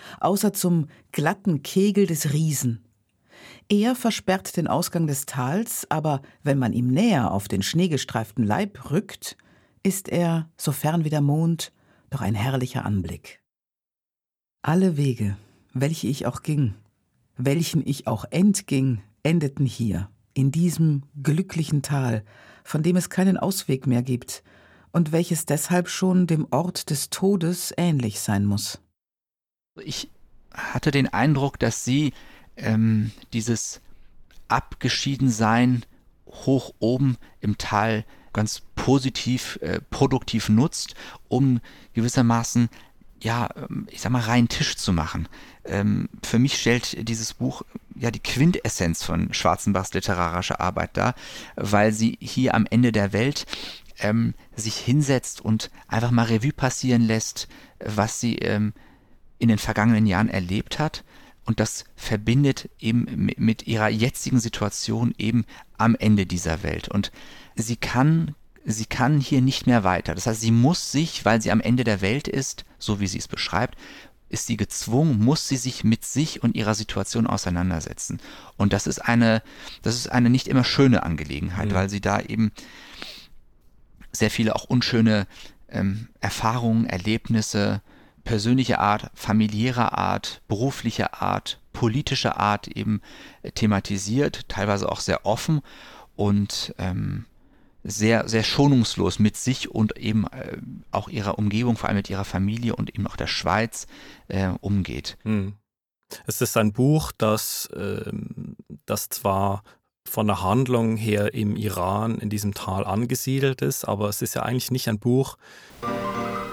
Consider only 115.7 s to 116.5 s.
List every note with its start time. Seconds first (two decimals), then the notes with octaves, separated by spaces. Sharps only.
115.82 A#2 D6
115.88 G3
115.93 D6
116.04 C6
116.14 A#2 D6
116.18 G3
116.25 D#6
116.35 D#6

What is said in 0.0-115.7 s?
außer zum glatten Kegel des Riesen. Er versperrt den Ausgang des Tals, aber wenn man ihm näher auf den schneegestreiften Leib rückt, ist er, so fern wie der Mond, doch ein herrlicher Anblick. Alle Wege, welche ich auch ging, welchen ich auch entging, endeten hier in diesem glücklichen Tal, von dem es keinen Ausweg mehr gibt und welches deshalb schon dem Ort des Todes ähnlich sein muss. Ich hatte den Eindruck, dass sie ähm, dieses Abgeschiedensein hoch oben im Tal ganz positiv, äh, produktiv nutzt, um gewissermaßen ja, ähm, ich sag mal, reinen Tisch zu machen. Ähm, für mich stellt dieses Buch ja die Quintessenz von Schwarzenbachs literarischer Arbeit dar, weil sie hier am Ende der Welt ähm, sich hinsetzt und einfach mal Revue passieren lässt, was sie ähm, in den vergangenen Jahren erlebt hat. Und das verbindet eben mit ihrer jetzigen Situation eben am Ende dieser Welt. Und sie kann, sie kann hier nicht mehr weiter. Das heißt, sie muss sich, weil sie am Ende der Welt ist, so wie sie es beschreibt, ist sie gezwungen, muss sie sich mit sich und ihrer Situation auseinandersetzen. Und das ist eine, das ist eine nicht immer schöne Angelegenheit, mhm. weil sie da eben sehr viele auch unschöne ähm, Erfahrungen, Erlebnisse, persönlicher Art, familiärer Art, beruflicher Art, politischer Art eben äh, thematisiert, teilweise auch sehr offen und ähm, sehr, sehr schonungslos mit sich und eben äh, auch ihrer Umgebung, vor allem mit ihrer Familie und eben auch der Schweiz äh, umgeht. Hm. Es ist ein Buch, das, äh, das zwar von der Handlung her im Iran in diesem Tal angesiedelt ist, aber es ist ja eigentlich nicht ein Buch,